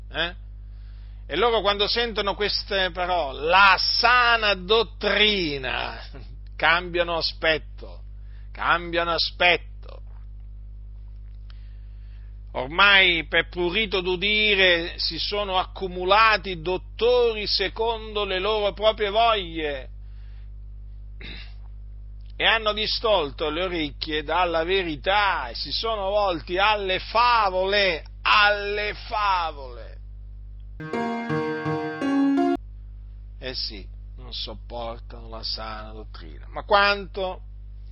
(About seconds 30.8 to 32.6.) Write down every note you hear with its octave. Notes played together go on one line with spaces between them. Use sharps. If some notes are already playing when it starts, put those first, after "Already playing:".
Already playing: D#3
A#3
D#3
D#3
C#4
F4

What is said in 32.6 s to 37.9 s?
Eh sì, non sopportano la sana dottrina. Ma quanto